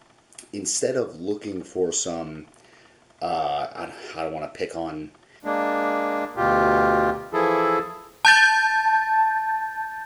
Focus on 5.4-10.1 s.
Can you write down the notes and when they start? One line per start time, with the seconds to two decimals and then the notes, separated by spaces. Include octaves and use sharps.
5.45 G#3 A#3 D4
6.37 D2 B2 F4 G4
7.33 E3 F3 E4 G#4 A4
8.25 A5 G6 A6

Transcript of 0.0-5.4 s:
instead of looking for some, uh, I, I don't want to pick on,